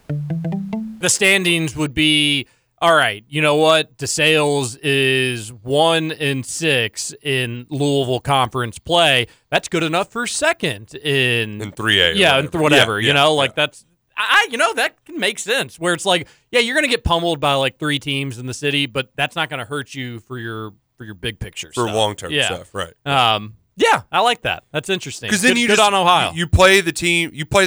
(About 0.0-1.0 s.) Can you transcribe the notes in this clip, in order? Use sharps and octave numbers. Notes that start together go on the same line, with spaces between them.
D3
E3
E3
G3
A3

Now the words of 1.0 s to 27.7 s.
ki- the standings would be all right. You know what? DeSales is one and six in Louisville conference play. That's good enough for second in in three A. yeah, and th- whatever. you Yeah, know, yeah. like that's I, you know, that can make sense. Where it's like, yeah, you're gonna get pummeled by like three teams in the city, but that's not gonna hurt you for your for your big picture for long term yeah. stuff, right? Um, yeah, I like that. That's interesting. Because then Good- you good just, on Ohio. You play the team. You play